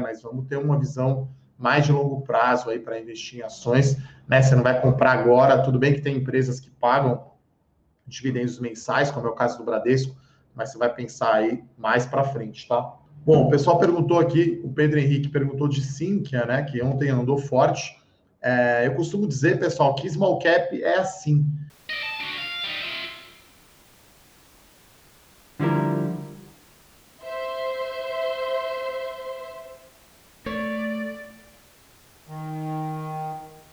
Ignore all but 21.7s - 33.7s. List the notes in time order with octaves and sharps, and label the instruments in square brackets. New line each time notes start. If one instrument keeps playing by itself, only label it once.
[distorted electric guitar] D5 D#5
A5
D4 F#4
F5
G3 D#4
F4 E5
[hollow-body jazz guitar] D3 F3 G3 E4 A#4
[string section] C5 E5 C6
[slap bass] A3 [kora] C#5 [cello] D5
[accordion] D#3